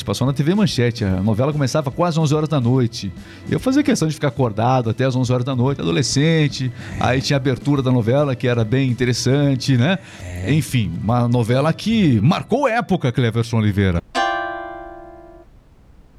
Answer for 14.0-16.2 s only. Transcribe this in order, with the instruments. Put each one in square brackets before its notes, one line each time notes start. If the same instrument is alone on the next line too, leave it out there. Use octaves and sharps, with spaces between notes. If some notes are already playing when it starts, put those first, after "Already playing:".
[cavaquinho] E4 F4 D5 G5